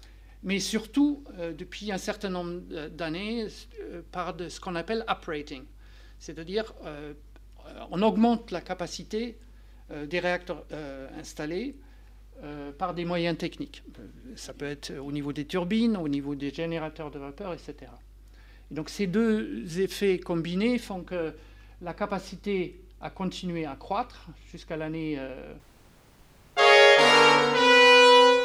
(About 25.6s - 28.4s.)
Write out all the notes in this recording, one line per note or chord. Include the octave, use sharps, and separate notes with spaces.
G#4 A#4 C#5 D#5 F5
D3 B3 C#4 A#4
C4 B4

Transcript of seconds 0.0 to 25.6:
Mais surtout, euh, depuis un certain nombre d'années, euh, par ce qu'on appelle uprating. C'est-à-dire, on augmente la capacité des réacteurs installés euh, par des moyens techniques. Ça peut être au niveau des turbines, au niveau des générateurs de vapeur, etc. donc ces deux effets combinés font que la capacité a continué à croître jusqu'à l'année